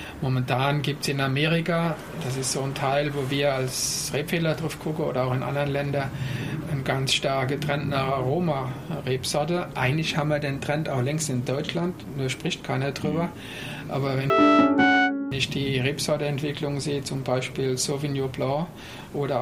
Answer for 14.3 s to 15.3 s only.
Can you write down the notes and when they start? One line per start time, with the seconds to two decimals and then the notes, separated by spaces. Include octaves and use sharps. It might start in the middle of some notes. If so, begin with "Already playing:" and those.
Already playing: G4 A4 E5
14.38 D4
14.59 C#4
14.79 C#4 F#5